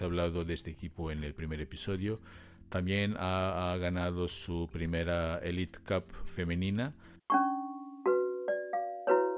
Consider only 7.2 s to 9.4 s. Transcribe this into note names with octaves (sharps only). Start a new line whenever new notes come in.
C#4 D4 C#6
F#4 B4
D5
F5
E4 F#4 B4 C#5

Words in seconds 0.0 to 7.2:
hablado de este equipo en el primer episodio, también ha, ha ganado su primera Elite Cup femenina.